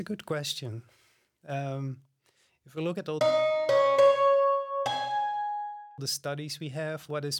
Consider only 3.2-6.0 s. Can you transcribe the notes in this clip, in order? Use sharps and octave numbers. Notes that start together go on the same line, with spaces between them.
D#4
C#4
C#5
G#5